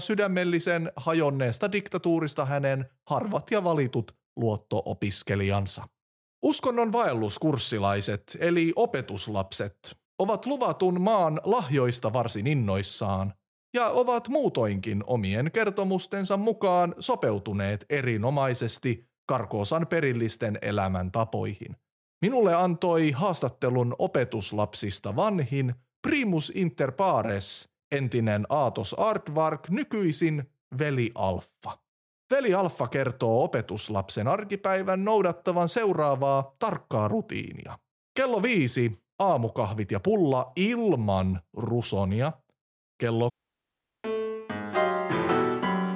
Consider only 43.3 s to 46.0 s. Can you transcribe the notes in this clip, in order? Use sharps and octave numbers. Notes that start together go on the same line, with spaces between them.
A3
G#2
F#3 G4 D#5 F5 C6
F2 A2 C3 E3 F3
B2 G3 E4 F#4 A4
F#2 G3 B5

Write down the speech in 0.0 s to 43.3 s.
sydämellisen hajonneesta diktatuurista hänen harvat ja valitut luotto-opiskelijansa. Uskonnon vaelluskurssilaiset, eli opetuslapset, ovat luvatun maan lahjoista varsin innoissaan ja ovat muutoinkin omien kertomustensa mukaan sopeutuneet erinomaisesti Karkoosan perillisten elämäntapoihin. Minulle antoi haastattelun opetuslapsista vanhin Primus Inter Pares, entinen Aatos Artvark, nykyisin Veli Alfa. Veli Alfa kertoo opetuslapsen arkipäivän noudattavan seuraavaa tarkkaa rutiinia. Kello viisi aamukahvit ja pulla ilman rusonia. Kello